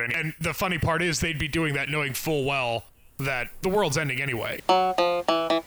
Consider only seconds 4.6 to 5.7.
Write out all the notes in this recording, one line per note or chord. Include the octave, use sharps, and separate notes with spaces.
F#3
F3
E3
E3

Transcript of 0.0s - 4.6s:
And, and the funny part is they'd be doing that knowing full well that the world's ending anyway.